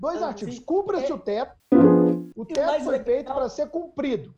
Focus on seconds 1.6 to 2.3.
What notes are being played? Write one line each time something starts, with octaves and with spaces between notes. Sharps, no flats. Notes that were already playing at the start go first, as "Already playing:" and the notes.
F3 B3 D4 F4 G#4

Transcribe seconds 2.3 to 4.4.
O teto foi feito para ser cumprido.